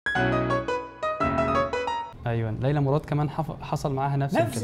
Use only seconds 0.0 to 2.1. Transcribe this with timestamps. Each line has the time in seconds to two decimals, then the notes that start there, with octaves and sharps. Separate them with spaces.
0.06 G#6
0.15 B1 B2 F#3 C#4 E4 F#5 F#6
0.32 D#5 D#6
0.50 C#5 C#6
0.68 B4 B5
1.03 D#5 D#6
1.20 E1 D#2 C#3 E5 E6
1.38 E5 E6
1.48 D#6
1.55 C#5 C#6
1.73 B4 B5
1.87 A#5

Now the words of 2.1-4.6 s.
أيوه ليلى مراد كمان. حصل معاها نفس نفس.